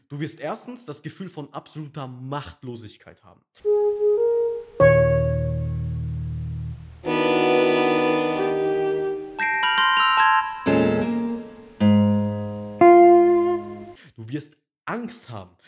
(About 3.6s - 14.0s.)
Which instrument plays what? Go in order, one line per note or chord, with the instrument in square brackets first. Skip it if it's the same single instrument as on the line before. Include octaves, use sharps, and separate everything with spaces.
[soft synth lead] G#4
G#4
A#4
[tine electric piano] D#2 A#2 D#3 [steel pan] C#5
[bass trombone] D#3 [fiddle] B3 D4 [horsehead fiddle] E4 F#4 [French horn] B4
[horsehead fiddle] G4
[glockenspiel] A5 G6 A#6 C7 D7
B5 F6 G6 F7
C6 F6 G6 A#6
E6 F7
A5 C6 G#6
[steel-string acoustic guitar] E2 A#2 G#3 C#4 A4 C5
A#3
[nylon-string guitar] G#2
[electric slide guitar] F4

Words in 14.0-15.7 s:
Du wirst Angst haben.